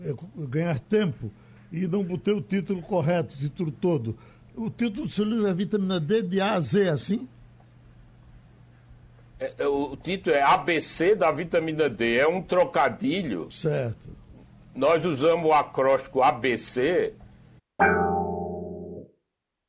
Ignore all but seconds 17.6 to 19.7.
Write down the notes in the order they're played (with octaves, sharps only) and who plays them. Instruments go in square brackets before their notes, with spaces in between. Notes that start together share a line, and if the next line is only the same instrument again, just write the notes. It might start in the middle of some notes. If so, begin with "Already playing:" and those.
[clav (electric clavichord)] F2 F#3 G#3 G4 A4 G5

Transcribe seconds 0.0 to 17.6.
ganhar tempo e não botei o título correto, o título todo. O título do seu livro é Vitamina D de A a Z, assim? É, é o título é ABC da vitamina D. É um trocadilho. Certo. Nós usamos o acróstico ABC